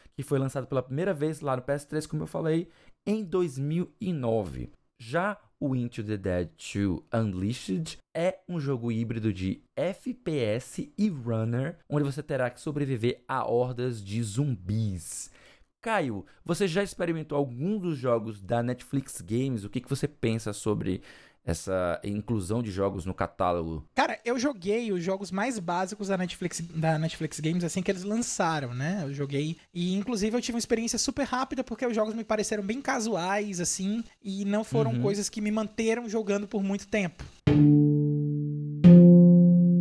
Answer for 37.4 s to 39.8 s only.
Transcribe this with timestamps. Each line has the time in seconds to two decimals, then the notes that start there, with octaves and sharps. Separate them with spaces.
37.47 D3
38.84 F3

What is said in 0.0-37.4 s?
que foi lançado pela primeira vez lá no PS3, como eu falei, em 2009. Já o Into the Dead 2 Unleashed é um jogo híbrido de FPS e runner, onde você terá que sobreviver a hordas de zumbis. Caio, você já experimentou algum dos jogos da Netflix Games? O que, que você pensa sobre essa inclusão de jogos no catálogo? Cara, eu joguei os jogos mais básicos da Netflix, da Netflix Games assim que eles lançaram, né? Eu joguei e inclusive eu tive uma experiência super rápida porque os jogos me pareceram bem casuais assim e não foram uhum. coisas que me manteram jogando por muito tempo.